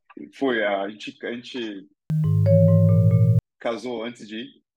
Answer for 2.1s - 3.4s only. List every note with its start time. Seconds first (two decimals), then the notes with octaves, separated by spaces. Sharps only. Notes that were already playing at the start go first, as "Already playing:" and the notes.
Already playing: D#3
2.24 G#2
2.46 E3 C#5
2.68 G#2
2.89 A#2
3.11 A#2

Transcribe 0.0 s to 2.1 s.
foi. A gente, a gente